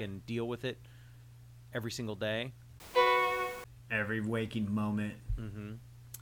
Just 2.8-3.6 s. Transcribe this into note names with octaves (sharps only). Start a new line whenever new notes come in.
F#4 B4